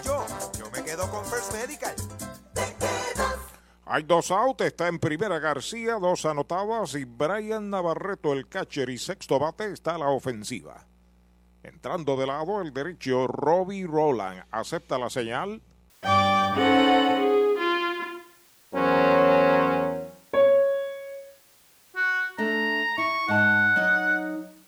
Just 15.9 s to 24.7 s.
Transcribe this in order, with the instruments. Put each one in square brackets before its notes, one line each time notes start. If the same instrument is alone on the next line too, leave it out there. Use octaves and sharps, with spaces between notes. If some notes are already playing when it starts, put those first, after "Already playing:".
[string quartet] G2 D5 G5 D6
C#4 D#4 A4 C5 F#5
G#4
F4
[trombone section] E2 F#3 C#4 A#4 C5
[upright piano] C#5
[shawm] F#4
[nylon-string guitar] A3 D4 A4 [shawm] A#5
[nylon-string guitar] E4 [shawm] C#6
[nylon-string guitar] G#2 A5 [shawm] F#5
[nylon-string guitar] F#3 D#4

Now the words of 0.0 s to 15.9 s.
Yo, yo me quedo con First Medical. Hay dos outs, está en primera García, dos anotadas y Brian Navarreto, el catcher y sexto bate, está a la ofensiva. Entrando de lado el derecho, Robbie Roland acepta la señal,